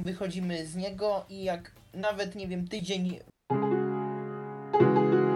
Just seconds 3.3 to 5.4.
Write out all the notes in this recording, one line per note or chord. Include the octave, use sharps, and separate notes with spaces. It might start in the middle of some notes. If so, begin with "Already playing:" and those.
C#3 G#3 G#4
G#4
F#4
G#4
C#3 E3 G#3 F#4
G#4
F#4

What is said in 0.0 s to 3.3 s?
wychodzimy z niego i jak nawet, nie wiem, tydzień